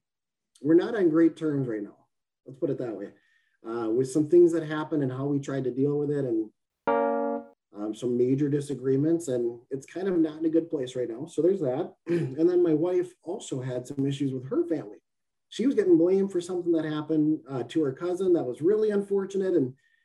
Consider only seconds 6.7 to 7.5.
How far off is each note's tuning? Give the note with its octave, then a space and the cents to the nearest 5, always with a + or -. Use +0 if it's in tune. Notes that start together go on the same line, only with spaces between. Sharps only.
A#3 +0 C#4 +30 A#4 +0